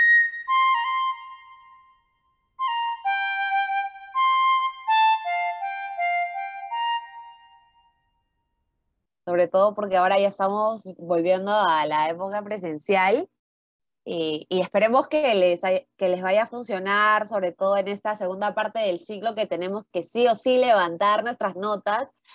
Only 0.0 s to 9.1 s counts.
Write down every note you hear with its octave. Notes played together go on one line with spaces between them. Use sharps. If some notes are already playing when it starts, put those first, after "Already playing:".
Already playing: A#6
C6
A#5
C6
C6
A#5
G5
C6
A5
F5
G5
F5
G5
A#5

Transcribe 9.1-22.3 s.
sobre todo porque ahora ya estamos volviendo a la época presencial y, esperemos que les, que les vaya a funcionar, sobre todo en esta segunda parte del ciclo que tenemos que sí o sí levantar nuestras notas